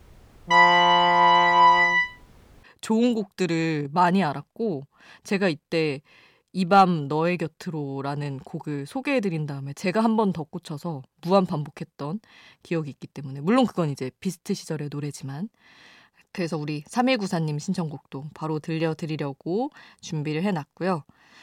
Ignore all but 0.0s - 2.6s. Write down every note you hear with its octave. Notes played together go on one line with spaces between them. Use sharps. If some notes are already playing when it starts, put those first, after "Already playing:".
F3 B5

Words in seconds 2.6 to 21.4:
좋은 곡들을 많이 알았고 제가 이때 이 밤 너의 곁으로라는 곡을 소개해드린 다음에 제가 한번더 꽂혀서 무한 반복했던 기억이 있기 때문에 물론 그건 이제 비스트 시절의 노래지만 그래서 우리 3194님 신청곡도 바로 들려드리려고 준비를 해놨고요.